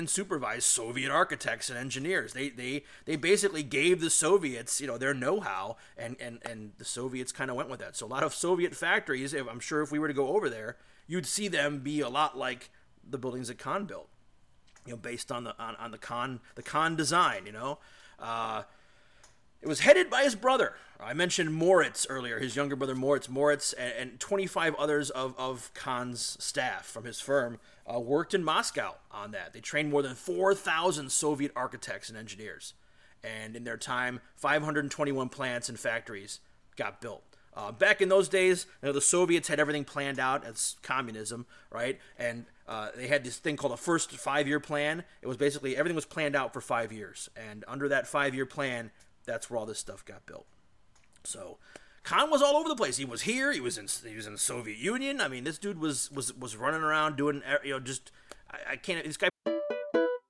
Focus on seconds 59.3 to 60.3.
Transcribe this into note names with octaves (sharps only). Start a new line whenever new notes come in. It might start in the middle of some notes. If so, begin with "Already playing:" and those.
E4 D5
B4
E4 B4